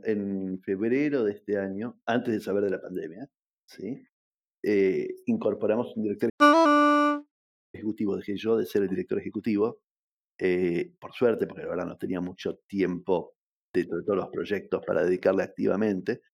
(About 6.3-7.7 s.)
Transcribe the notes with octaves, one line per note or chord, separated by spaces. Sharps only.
D4
E4
D4